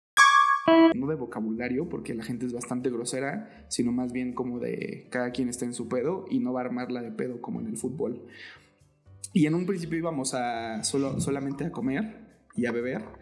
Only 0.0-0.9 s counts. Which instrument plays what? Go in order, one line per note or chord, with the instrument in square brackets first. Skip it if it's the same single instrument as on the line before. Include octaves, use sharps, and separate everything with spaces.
[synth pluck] C#6 D6 G#6
[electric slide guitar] E4